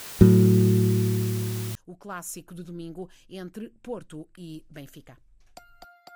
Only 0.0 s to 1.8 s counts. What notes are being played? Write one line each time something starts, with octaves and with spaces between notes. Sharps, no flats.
A2 F#3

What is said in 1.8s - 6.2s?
o clássico de domingo entre Porto e Benfica.